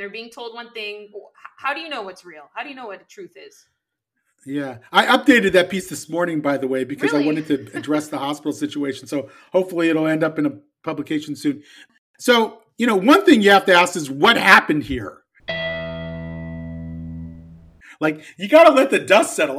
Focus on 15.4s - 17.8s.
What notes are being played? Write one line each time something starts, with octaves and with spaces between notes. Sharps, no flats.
E2 E5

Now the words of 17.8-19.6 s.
Like, you got to let the dust settle.